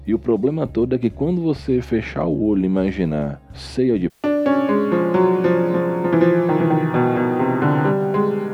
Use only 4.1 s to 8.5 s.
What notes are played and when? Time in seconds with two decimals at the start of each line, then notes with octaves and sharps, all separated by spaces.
4.24 D4
4.46 C#4
4.69 G#3
4.92 F3
5.14 F#3
5.44 F3
5.74 F3
6.04 F3
6.12 E3
6.21 F3
6.49 D#3
6.60 E3
6.70 D#3
6.94 B2
7.16 B2
7.39 C3
7.62 D3
7.85 G3
8.14 G#3